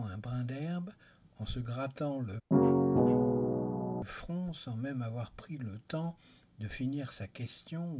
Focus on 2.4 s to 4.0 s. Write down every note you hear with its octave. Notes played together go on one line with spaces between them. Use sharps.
F#2 C#3 F#3 A#3
B1 B2 G#3 B3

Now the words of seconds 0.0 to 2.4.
un brin d'herbe, en se grattant le